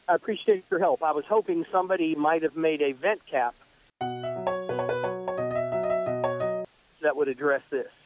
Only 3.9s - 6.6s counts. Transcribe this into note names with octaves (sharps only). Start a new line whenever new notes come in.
B2 F#5
E5
F#3
C#5
B2 B4
C#5
B4
F#3 C#5
C#5
B2 D#5
D#5
E5
F#3 E5
D#5
E5
B2 D#5
C#5
F#3 D#5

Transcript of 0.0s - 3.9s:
I appreciate your help. I was hoping somebody might have made a vent cap